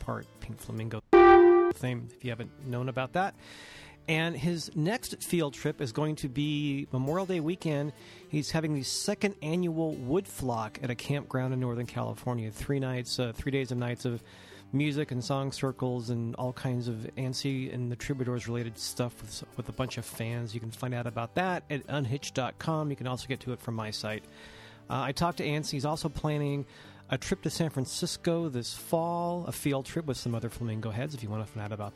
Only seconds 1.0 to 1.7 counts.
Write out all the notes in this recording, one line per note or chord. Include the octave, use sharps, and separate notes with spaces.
F4 G4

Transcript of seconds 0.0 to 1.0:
Park Pink Flamingo